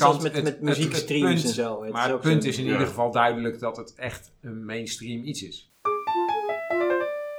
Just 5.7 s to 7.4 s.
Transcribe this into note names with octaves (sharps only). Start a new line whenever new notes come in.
G#4 D6
A5
F4
G#5
A4
G#4
E5
F4 E5
D5
C5
D5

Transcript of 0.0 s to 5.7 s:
zoals met, met het- muziekstreams het en zo. Het Maar het punt is in Ja. ieder geval duidelijk dat het echt een mainstream iets is.